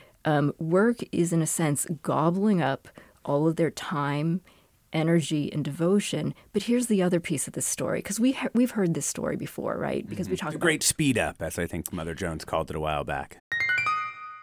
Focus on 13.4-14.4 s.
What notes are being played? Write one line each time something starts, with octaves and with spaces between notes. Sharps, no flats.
A#6
C7
F#6
D7
D#6